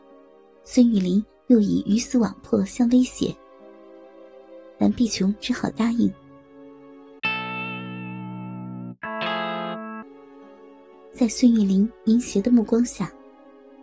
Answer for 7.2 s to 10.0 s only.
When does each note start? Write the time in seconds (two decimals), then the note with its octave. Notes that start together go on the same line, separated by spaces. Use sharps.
7.25 B1 A4
9.03 A3 E4
9.22 F3 G#4